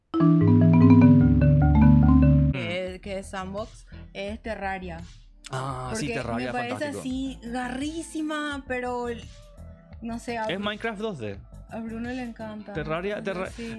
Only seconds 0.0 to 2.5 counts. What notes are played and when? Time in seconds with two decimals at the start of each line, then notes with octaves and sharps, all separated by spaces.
0.14 E4
0.20 E3 D4
0.41 G#2
0.48 B3
0.61 E3
0.74 B3
0.81 G#2 C4
0.90 B3
1.01 D3 B3
1.21 D2
1.41 D3
1.62 D2
1.75 A3
1.82 D3 B3
2.02 D2
2.08 C4
2.23 D3